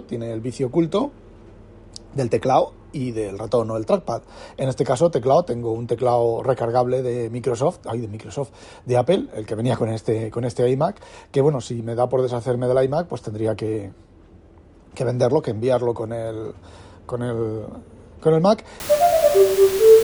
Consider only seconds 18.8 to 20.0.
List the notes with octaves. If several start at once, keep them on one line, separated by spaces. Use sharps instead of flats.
D5
F5
E5
D5
G4
G4
A4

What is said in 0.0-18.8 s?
tiene el vicio oculto del teclado y del ratón o el trackpad. En este caso, teclado, tengo un teclado recargable de Microsoft, ay, de Microsoft, de Apple, el que venía con este, con este iMac, que bueno, si me da por deshacerme del iMac, pues tendría que, que venderlo, que enviarlo con el, con el, con el Mac